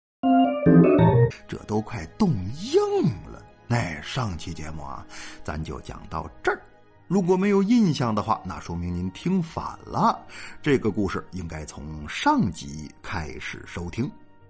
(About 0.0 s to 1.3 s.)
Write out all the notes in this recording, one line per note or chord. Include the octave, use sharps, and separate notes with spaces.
C4 F5
D5
E3 F3 C4 D#4 G4 A4
D4 F#4 C#5 D#5 E5
A2 E3 G4 C#5 A5 A#5
B2 A#4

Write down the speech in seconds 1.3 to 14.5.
这都快冻硬了。”哎，上期节目啊，咱就讲到这儿。如果没有印象的话，那说明您听反了。这个故事应该从上集开始收听。